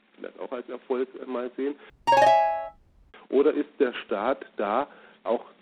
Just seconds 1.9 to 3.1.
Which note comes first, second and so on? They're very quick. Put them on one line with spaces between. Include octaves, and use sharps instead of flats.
A#5 C#5 G#5 D#5 E5